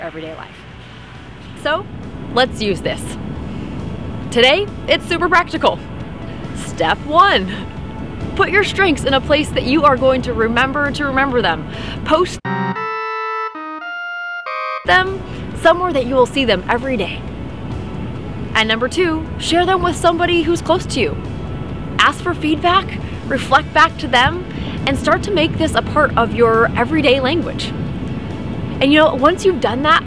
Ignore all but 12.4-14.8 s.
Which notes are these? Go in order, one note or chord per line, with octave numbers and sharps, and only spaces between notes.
C3 F#3 G3 A#5
A4 B5 E6
D#4
F5
C5 D#5 C#6 D6